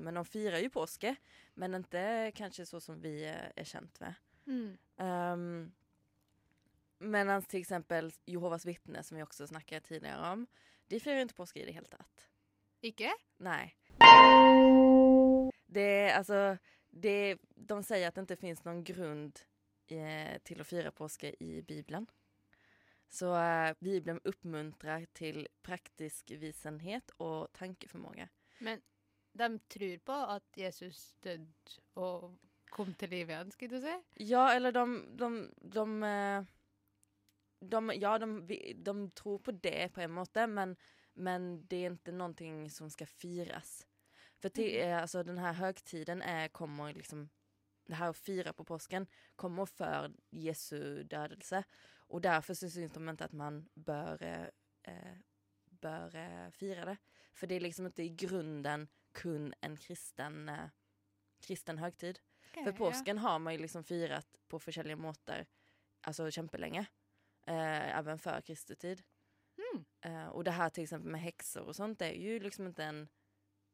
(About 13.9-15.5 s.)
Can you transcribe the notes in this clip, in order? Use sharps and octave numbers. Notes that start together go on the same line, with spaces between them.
C4 A#5 C6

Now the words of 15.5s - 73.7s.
det, alltså, det, de säger att det inte finns någon grund eh, till att fira påske i Bibeln. Så eh, Bibeln uppmuntrar till praktisk visenhet och tankeförmåga. Men de tror på at Jesus døde og kom til liv igjen, skulle du si? Ja, eller de, de, de, eh, de, ja, de, de tror på det på en måte, men, men det er ikke noe som skal firas. För till, eh, alltså, den här högtiden är, kommer liksom, det här att fira på påsken kommer för Jesu dödelse. Och därför så syns de inte att man bör, eh, eh, bör eh, fira det. För det är liksom inte i grunden kun en kristen, eh, kristen högtid. For påsken har man jo liksom firet på forskjellige måter altså kjempelenge. Eh, even før Kristi tid. Mm. Eh, og det her til eksempel med hekser og sånt, er jo liksom ikke en